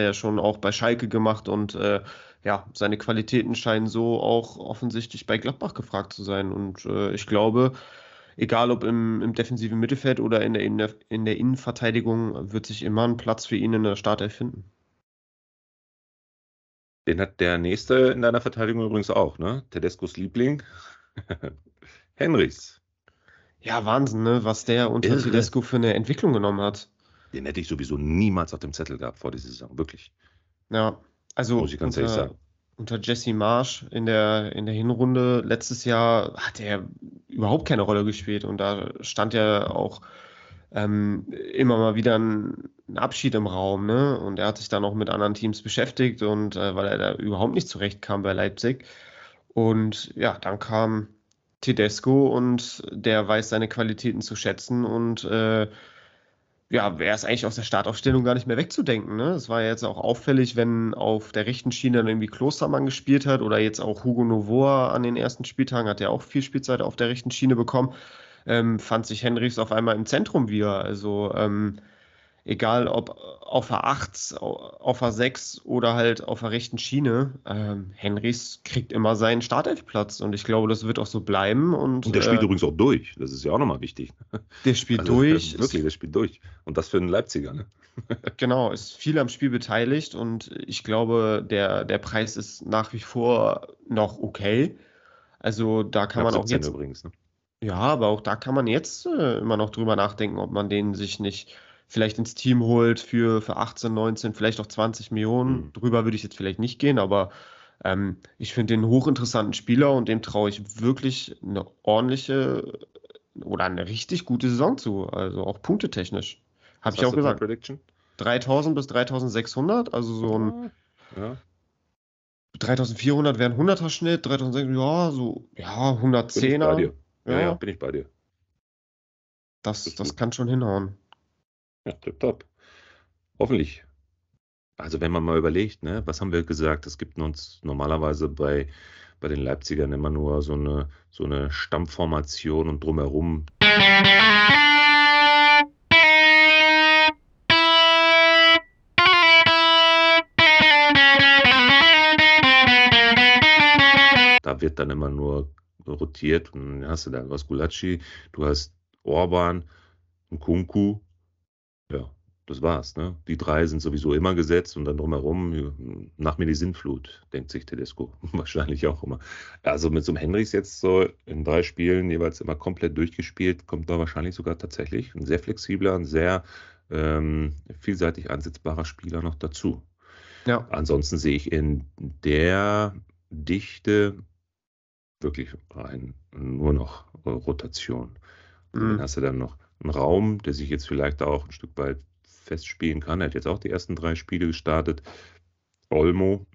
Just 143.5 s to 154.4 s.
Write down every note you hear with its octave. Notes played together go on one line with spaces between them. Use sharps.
G#3
G3
G3
A3
G#3
C#4
D4
E4
D#4
E4
F4
F#4
F4
E4
E4
E4
D#4
D#4
D4
C#4
C#4
B3
C4
B3
C#4
E4
D#4
D#4
C4
B3
A#3
B3
D#4
D4
C#4
C#4
B3